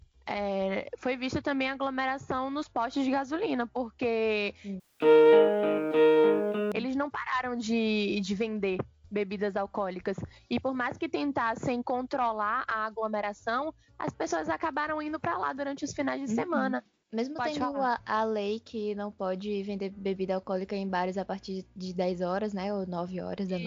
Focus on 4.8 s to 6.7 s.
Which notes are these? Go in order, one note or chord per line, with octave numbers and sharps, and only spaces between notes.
D#3 A#4
G#3
D#3
D#3 A#4
G#3
G#3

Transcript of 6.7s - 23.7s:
eles não pararam de, de vender bebidas alcoólicas. E por mais que tentassem controlar a aglomeração, as pessoas acabaram indo para lá durante os finais de uhum. semana. Mesmo pode tendo a, a, lei que não pode vender bebida alcoólica em bares a partir de 10 horas, né? Ou 9 horas da Isso.